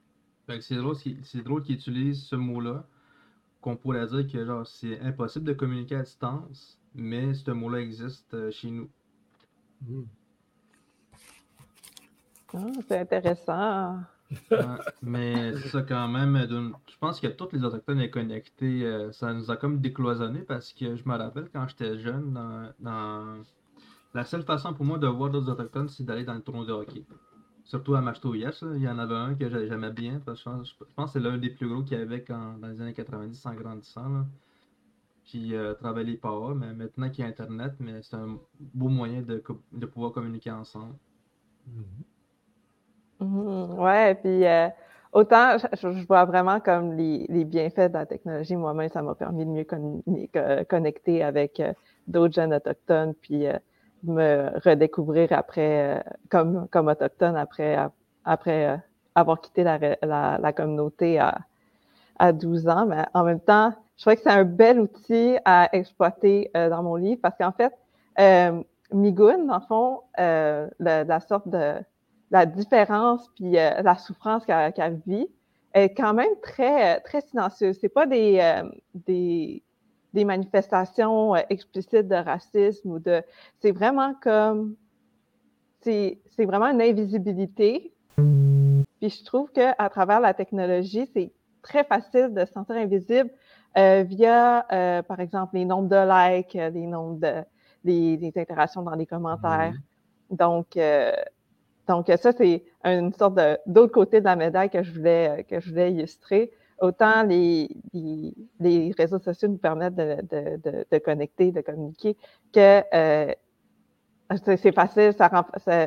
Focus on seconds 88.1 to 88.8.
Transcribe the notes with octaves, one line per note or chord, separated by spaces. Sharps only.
D3
C#3